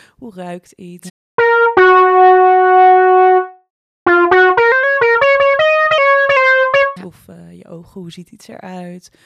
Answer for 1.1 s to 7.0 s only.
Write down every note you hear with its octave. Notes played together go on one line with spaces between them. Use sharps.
A#4
F#4
F4
F#4
A#4
C5
C#5
A#4
C#5
C#5
D#5
D#5
C#5
C#5
C5
C#5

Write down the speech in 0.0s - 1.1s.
hoe ruikt iets?